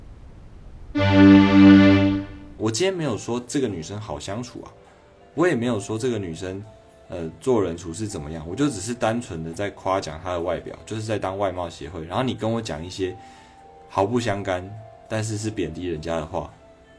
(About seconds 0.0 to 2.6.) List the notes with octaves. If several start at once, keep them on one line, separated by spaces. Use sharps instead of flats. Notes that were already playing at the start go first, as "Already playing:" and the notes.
G2 D4